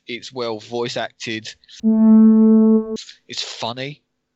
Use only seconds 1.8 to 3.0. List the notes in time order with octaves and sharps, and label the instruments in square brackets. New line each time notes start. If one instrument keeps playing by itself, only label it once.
[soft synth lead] A3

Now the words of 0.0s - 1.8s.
It's well voice acted.